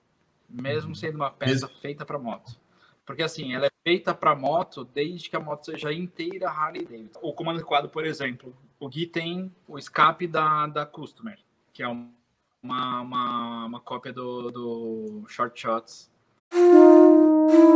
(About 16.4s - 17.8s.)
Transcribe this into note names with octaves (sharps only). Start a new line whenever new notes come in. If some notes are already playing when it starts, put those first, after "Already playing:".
F4
D#4
E4